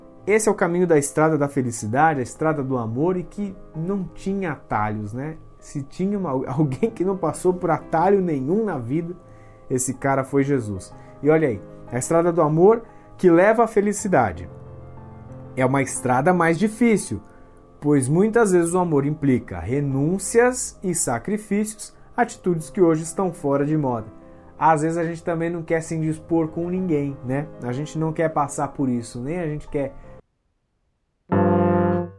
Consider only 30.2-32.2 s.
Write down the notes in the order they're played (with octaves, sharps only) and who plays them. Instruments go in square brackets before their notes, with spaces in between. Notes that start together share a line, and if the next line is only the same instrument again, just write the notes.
[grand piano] G2 [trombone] F3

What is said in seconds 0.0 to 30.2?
esse é o caminho da estrada da felicidade, a estrada do amor e que não tinha atalhos, né? Se tinha uma, alguém que não passou por atalho nenhum na vida, esse cara foi Jesus. E olha aí, a estrada do amor que leva à felicidade. É uma estrada mais difícil, pois muitas vezes o amor implica renúncias e sacrifícios, atitudes que hoje estão fora de moda. Às vezes a gente também não quer se indispor com ninguém, né? A gente não quer passar por isso, nem a gente quer